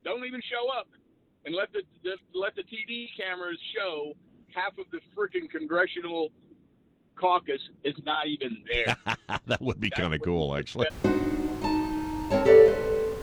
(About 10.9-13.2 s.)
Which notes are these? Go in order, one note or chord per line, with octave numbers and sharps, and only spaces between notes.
D4 D#4 F#4 C5
D#4 A5
C4 A#4 C#5 A5
G4 A4 B4 C#5 D5 F5
B4 C5